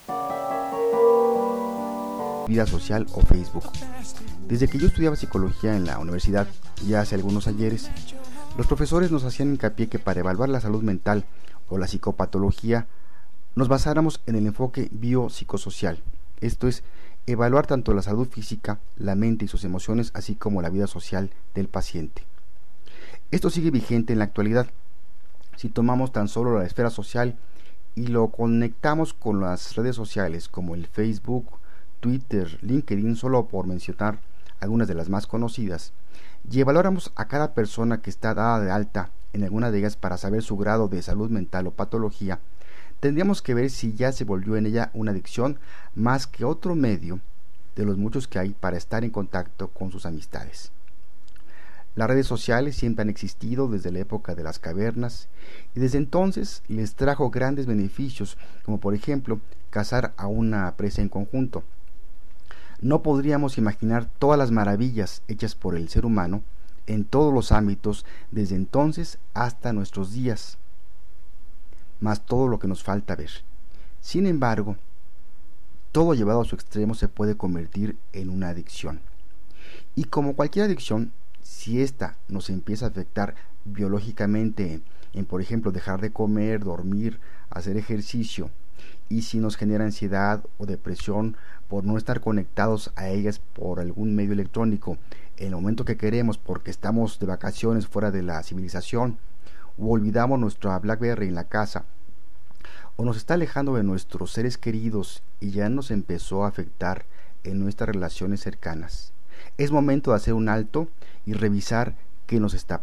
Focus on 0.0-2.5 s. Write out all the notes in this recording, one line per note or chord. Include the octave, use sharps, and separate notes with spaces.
C#3 D5 F#5
E5 G5
C#3 C#5 E5
A#4 C#5
A#3 G4 B4
G3
D4
D3